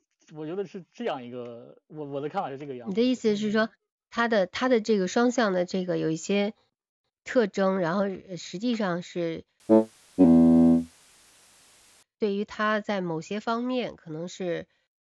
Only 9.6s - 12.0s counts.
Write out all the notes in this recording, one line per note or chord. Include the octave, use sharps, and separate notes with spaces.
A2
F#2
E2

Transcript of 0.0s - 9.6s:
我觉得是这样一个，我我的看法是这个样。你的意思是说？它的它的这个双向的这个有一些特征，然后实际上是